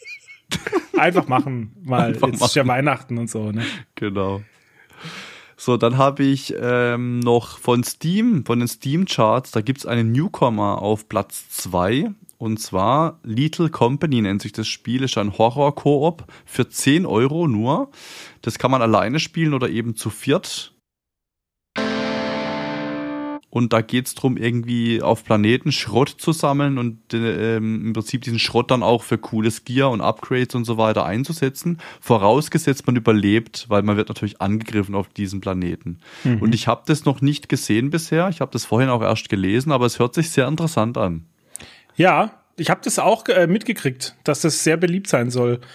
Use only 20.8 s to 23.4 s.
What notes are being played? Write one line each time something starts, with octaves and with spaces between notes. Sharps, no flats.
A3 C4 D4 C5 E5